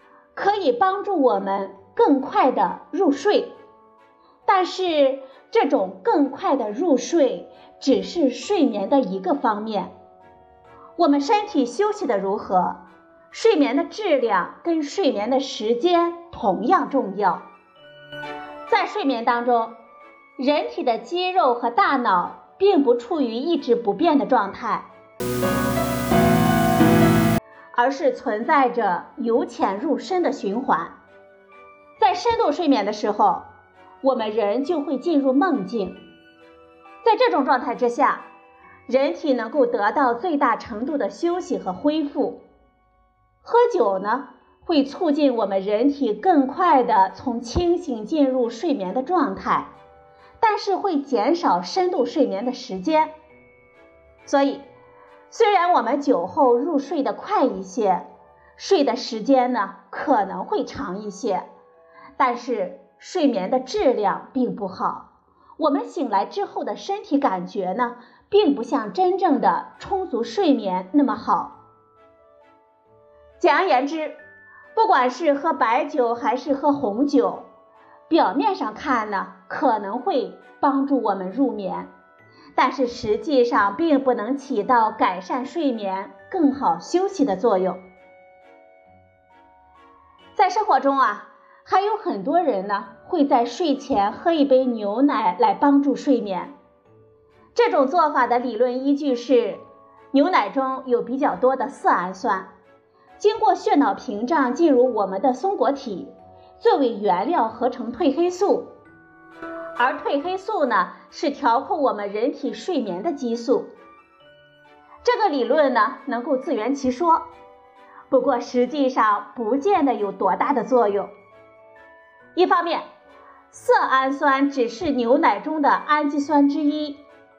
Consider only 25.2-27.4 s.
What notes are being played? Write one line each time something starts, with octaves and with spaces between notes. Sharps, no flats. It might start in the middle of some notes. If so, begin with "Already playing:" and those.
Already playing: C#2 B2 F#3 B4
C#2 B2 F#3 C#5
E5
B1 A2 E3 F#5
F#5
B1 A2 E3
E5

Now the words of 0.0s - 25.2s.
可以帮助我们更快的入睡，但是。这种更快的入睡只是睡眠的一个方面，我们身体休息的如何，睡眠的质量跟睡眠的时间同样重要。在睡眠当中，人体的肌肉和大脑并不处于一直不变的状态，